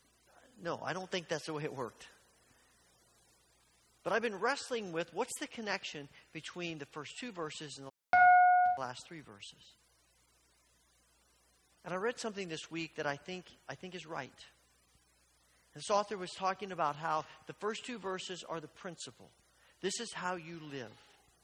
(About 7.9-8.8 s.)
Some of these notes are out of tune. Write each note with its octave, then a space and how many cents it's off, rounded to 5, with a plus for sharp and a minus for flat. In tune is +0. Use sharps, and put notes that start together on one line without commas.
F#5 -40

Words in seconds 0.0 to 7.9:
No, I don't think that's the way it worked. But I've been wrestling with what's the connection between the first two verses and the